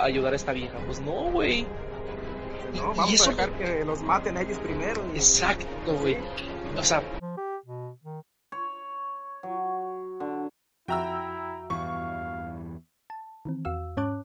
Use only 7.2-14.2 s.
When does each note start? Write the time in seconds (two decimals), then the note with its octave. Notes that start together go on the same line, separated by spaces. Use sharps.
7.21 F3
7.37 G4
7.66 B2
8.04 D#3
8.52 C#5
9.43 F#3
10.20 D3
10.88 F2 E4 F#4 E5 G5 A#5 E6
11.70 E2 G2 E3 F5 C#6
13.10 A5
13.45 D#3 E3 C4
13.65 E2 F#4 F5 E6
13.97 G#2 C#4 C#5 A5 D6 F#6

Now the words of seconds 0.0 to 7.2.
ayudar a esta vieja? Pues no, güey. Vamos a dejar que los maten a ellos primero. Exacto, güey. O sea,